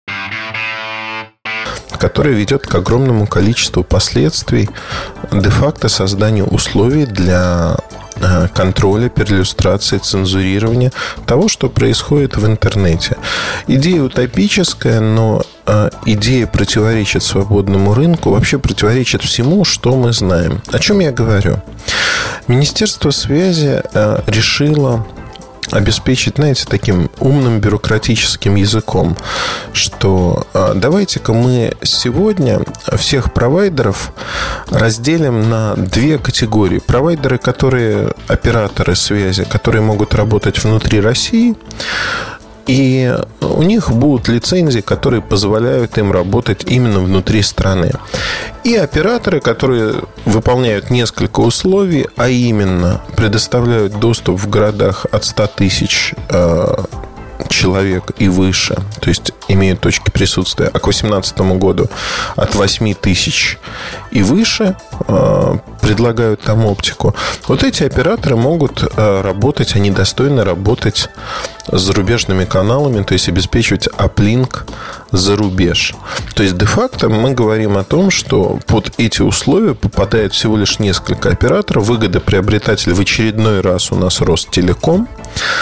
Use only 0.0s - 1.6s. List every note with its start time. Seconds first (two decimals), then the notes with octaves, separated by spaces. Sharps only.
0.08 G2
0.32 A2
0.55 A2
1.46 A2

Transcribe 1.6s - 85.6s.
которое ведет к огромному количеству последствий, де-факто созданию условий для контроля, перлюстрации, цензурирования того, что происходит в интернете. Идея утопическая, но э, идея противоречит свободному рынку, вообще противоречит всему, что мы знаем. О чем я говорю? Министерство связи э, решило обеспечить, знаете, таким умным бюрократическим языком, что э, давайте-ка мы сегодня всех провайдеров разделим на две категории. Провайдеры, которые операторы связи, которые могут работать внутри России, И у них будут лицензии, которые позволяют им работать именно внутри страны. И операторы, которые выполняют несколько условий, а именно предоставляют доступ в городах от 100 тысяч э, человек и выше, то есть имеют точки присутствия, а к 2018 году от 8 тысяч и выше э, предлагают там оптику. Вот эти операторы могут э, работать, они достойны работать с зарубежными каналами, то есть обеспечивать аплинк за рубеж. То есть, де-факто мы говорим о том, что под эти условия попадает всего лишь несколько операторов. Выгодоприобретатель в очередной раз у нас Ростелеком.